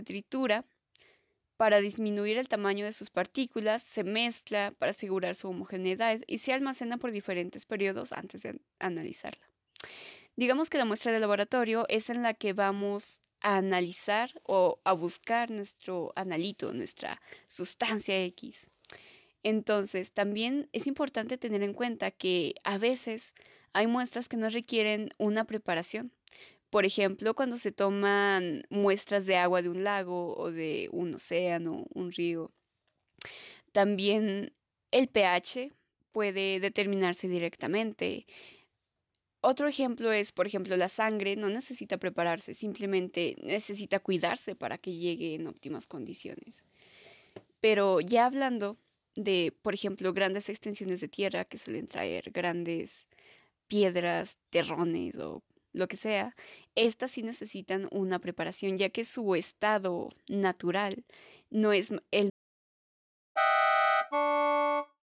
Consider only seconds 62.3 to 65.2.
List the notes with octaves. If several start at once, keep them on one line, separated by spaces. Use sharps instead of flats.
D#5 E5 F#5 G5
D4 C#6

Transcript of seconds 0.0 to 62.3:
tritura para disminuir el tamaño de sus partículas, se mezcla para asegurar su homogeneidad y se almacena por diferentes periodos antes de analizarla. Digamos que la muestra de laboratorio es en la que vamos a analizar o a buscar nuestro analito, nuestra sustancia X. Entonces, también es importante tener en cuenta que a veces hay muestras que no requieren una preparación. Por ejemplo, cuando se toman muestras de agua de un lago o de un océano, un río. También el pH puede determinarse directamente. Otro ejemplo es, por ejemplo, la sangre no necesita prepararse, simplemente necesita cuidarse para que llegue en óptimas condiciones. Pero ya hablando de, por ejemplo, grandes extensiones de tierra que suelen traer grandes piedras, terrones o lo que sea, estas sí necesitan una preparación, ya que su estado natural no es el